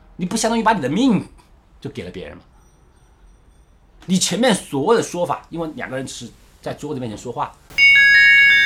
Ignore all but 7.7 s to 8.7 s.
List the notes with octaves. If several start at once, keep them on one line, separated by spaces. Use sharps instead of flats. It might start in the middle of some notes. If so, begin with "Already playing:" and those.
C#7 F7
G#6
A#6
A#6
G#6
G6